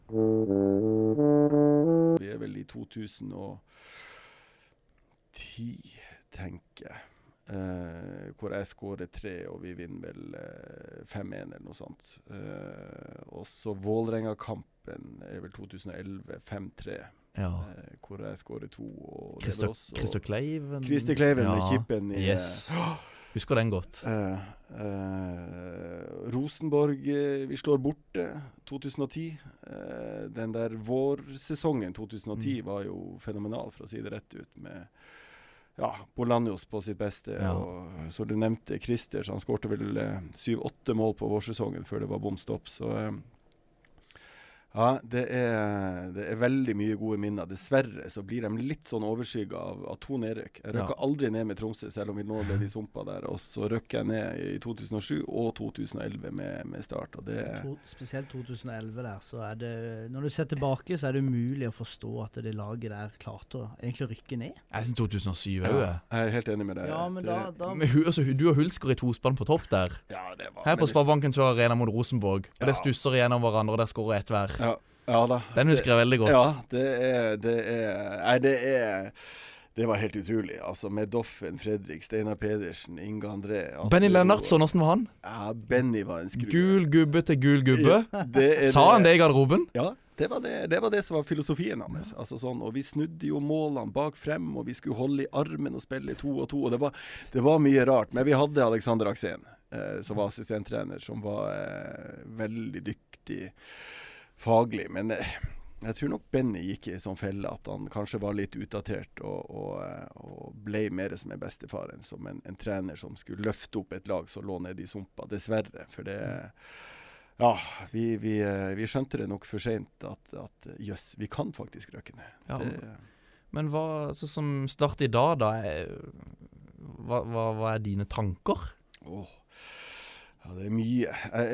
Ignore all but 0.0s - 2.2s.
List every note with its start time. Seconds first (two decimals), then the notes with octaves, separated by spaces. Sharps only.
0.12 A2
0.46 G2
0.80 A2
1.16 D3
1.50 D3
1.84 E3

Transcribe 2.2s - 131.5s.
Vi er vel i 2010, tenker jeg. Eh, hvor jeg skårer tre, og vi vinner vel eh, 5-1 eller noe sånt. Eh, og så Vålerenga-kampen er vel 2011, 5-3. Ja. Eh, hvor jeg skårer to. Er Christer, Kleiven. Christer Kleiven med Ja, kippen i Yes. Husker den godt. eh, eh, Rosenborg eh, vi slår borte 2010. Eh, den der vårsesongen 2010 Mm. var jo fenomenal, for å si det rett ut. med ja, Bolanjos på sitt beste. Ja. Og så du nevnte Christers. han skårte vel eh, syv-åtte mål på vårsesongen før det var bom stopp. Så eh, ja, det er, det er veldig mye gode minner. Dessverre så blir de litt sånn overskygga av, av to nedrykk. Jeg røkka Ja. aldri ned med Tromsø, selv om vi nå ble de sumpa der. Og så røkker jeg ned i 2007 og 2011 med, med Start. Og det To, spesielt 2011 der, så er det Når du ser tilbake, så er det umulig å forstå at det laget der klarte å egentlig rykke ned. Jeg syns 2007 òg, ja, Jeg er helt enig med deg. Ja, men det, da, da Men altså, du og Hulsker i tospann på topp der. ja, det var, Her på Sparebanken så Arena mot Rosenborg. Og det stusser igjennom hverandre, og der skårer ett hver. Ja, ja da. Den husker jeg veldig godt. Ja, det er, det er Nei, det er det var helt utrolig. Altså Med Doffen, Fredrik, Steinar Pedersen, Inge André Atle Benny. Lennartson, åssen var han? Ja, Benny var en skrue. Gul gubbe til gul gubbe. Ja, det Sa han det i garderoben? Ja, det var det, det var det som var filosofien hans. Altså sånn, og vi snudde jo målene bak frem, og vi skulle holde i armen og spille to og to. og Det var, det var mye rart. Men vi hadde Alexander Aksen, eh, som var assistenttrener, som var eh, veldig dyktig faglig. Men eh, jeg tror nok Benny gikk i sånn felle at han kanskje var litt utdatert og, og, eh, og ble mer som en bestefar enn som en, en trener som skulle løfte opp et lag som lå nede i sumpa. Dessverre. For det Ja, vi, vi, eh, vi skjønte det nok for seint at, jøss, vi kan faktisk røkke ned. Ja, Det, Men hva så som starter i dag, da er, hva, hva, hva er dine tanker? åh. Ja, det er mye.